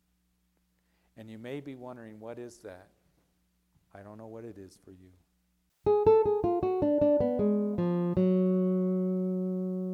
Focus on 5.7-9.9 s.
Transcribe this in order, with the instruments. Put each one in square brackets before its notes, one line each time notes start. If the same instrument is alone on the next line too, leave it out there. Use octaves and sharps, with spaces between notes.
[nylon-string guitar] G#4
A4
G#4
F4
F#4
D4
D4
B3
G#3
F3
F#3